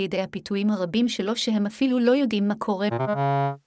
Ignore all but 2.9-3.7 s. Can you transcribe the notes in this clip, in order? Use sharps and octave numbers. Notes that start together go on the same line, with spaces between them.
A#2
C3
G#3
C#3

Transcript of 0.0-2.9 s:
ידי הפיתויים הרבים שלו שהם אפילו לא יודעים מה קורה